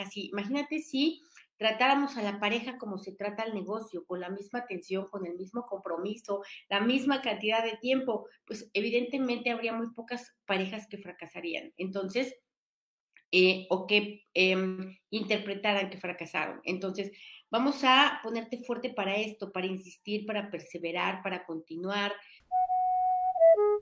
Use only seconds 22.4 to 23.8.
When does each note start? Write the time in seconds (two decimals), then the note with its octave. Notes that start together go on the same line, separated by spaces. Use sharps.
22.52 F#5
22.68 F#5
23.34 F#5
23.39 E5
23.56 G#4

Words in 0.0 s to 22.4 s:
Sí, imagínate si tratáramos a la pareja como se trata al negocio, con la misma atención, con el mismo compromiso, la misma cantidad de tiempo, pues evidentemente habría muy pocas parejas que fracasarían. Entonces, eh, o que em, interpretaran que fracasaron. Entonces, vamos a ponerte fuerte para esto, para insistir, para perseverar, para continuar